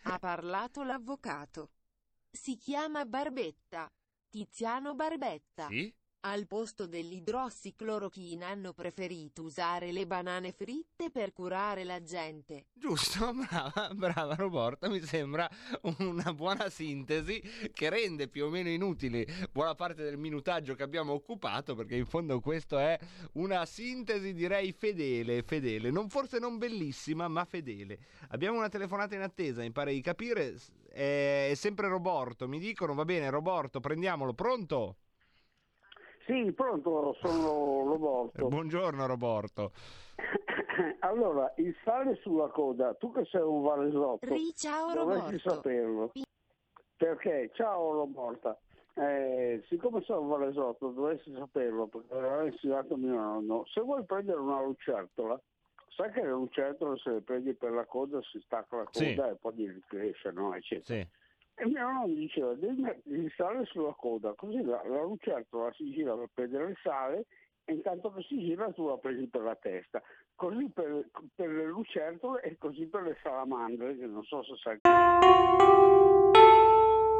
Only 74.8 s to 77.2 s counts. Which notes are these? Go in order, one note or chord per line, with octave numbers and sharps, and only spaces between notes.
F4
F#4
G4
A4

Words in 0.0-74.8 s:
Ha parlato l'avvocato. Si chiama Barbetta. Tiziano Barbetta. Sì? Al posto dell'idrossiclorochina hanno preferito usare le banane fritte per curare la gente. Giusto, brava, brava Roborta, mi sembra una buona sintesi che rende più o meno inutile buona parte del minutaggio che abbiamo occupato, perché in fondo questo è una sintesi direi fedele, fedele, non, forse non bellissima, ma fedele. Abbiamo una telefonata in attesa, mi pare di capire, è, sempre Roborto, mi dicono, va bene Roborto, prendiamolo, pronto? Sì, pronto, sono Roborto. Buongiorno Roborto. Allora, il sale sulla coda, tu che sei un valesotto, ciao, dovresti saperlo. Perché? Ciao Roborta, eh, siccome sono un valesotto dovresti saperlo perché l'aveva insegnato mio nonno. Se vuoi prendere una lucertola, sai che le lucertole se le prendi per la coda si stacca la coda Sì. e poi ricresce, no? Eccetera. Sì. E mio nonno diceva, devi mettere il sale sulla coda, così la, la lucertola si gira per prendere il sale e intanto che si gira tu la prendi per la testa. Così per, per le lucertole e così per le salamandre, che non so se sai